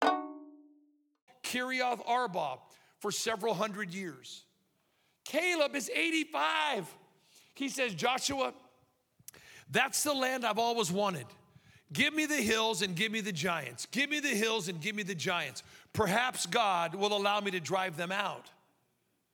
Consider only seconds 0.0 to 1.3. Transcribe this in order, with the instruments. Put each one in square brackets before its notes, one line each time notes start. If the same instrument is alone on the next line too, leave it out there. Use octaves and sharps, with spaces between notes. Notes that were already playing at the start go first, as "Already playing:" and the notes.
[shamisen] D4 D#4 F#4